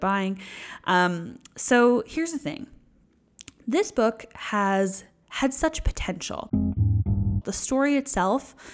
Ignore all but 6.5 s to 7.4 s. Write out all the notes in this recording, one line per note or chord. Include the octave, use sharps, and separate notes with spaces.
F1 G#3 C4
E2 G#2 C#4
D#1 A1 G2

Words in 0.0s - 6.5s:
buying. Um, so here's the thing this book has had such potential.